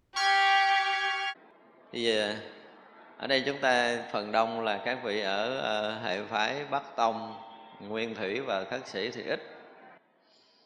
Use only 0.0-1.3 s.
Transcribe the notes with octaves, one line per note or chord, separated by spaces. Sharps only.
G4 C#6 F6 G#6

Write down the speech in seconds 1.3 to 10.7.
Thì à, ở đây chúng ta phần đông là các vị ở à, hệ phái bắc tông nguyên thủy và khất sĩ thì ít.